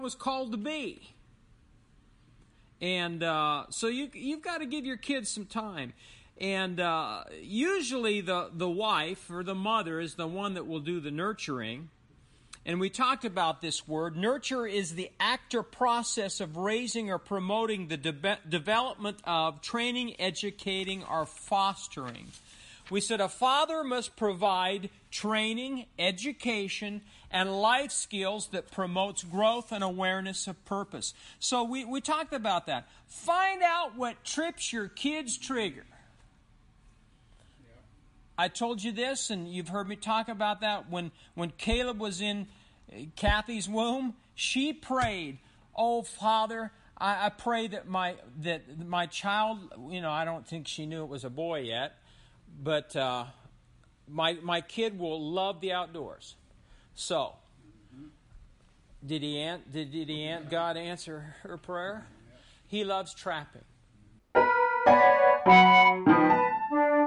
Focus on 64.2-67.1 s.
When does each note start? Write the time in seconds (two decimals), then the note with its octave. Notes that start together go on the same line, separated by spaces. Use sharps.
64.35 A#4 B4
64.86 B4 C#5 D5 F#5 G#5
65.46 F#3 F#5 B5
66.06 D#3 F3 B4
66.30 A5
66.69 D4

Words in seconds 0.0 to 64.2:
was called to be. And uh, so you, you've got to give your kids some time. And uh, usually the, the wife or the mother is the one that will do the nurturing. And we talked about this word. Nurture is the act or process of raising or promoting the de- development of, training, educating, or fostering. We said a father must provide training, education, and life skills that promotes growth and awareness of purpose. So we, we talked about that. Find out what trips your kids' trigger. I told you this, and you've heard me talk about that. When, when Caleb was in uh, Kathy's womb, she prayed, Oh, Father, I, I pray that my, that my child, you know, I don't think she knew it was a boy yet, but uh, my, my kid will love the outdoors. So, did he did, did he God answer her prayer? He loves trapping.